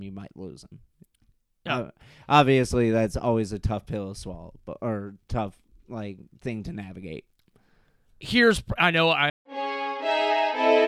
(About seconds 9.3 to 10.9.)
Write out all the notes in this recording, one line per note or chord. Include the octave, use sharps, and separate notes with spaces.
C#4 G#4 C#5
D#4 G#4 E5
C4 E4 A4 D#5